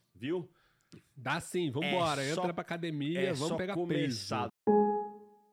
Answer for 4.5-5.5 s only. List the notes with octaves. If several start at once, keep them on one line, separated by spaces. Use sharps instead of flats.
G#3 G#4 G#5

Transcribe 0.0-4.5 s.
Viu? Dá sim, vambora. É só- Entra pra academia, é vamos só pegar começar, peso.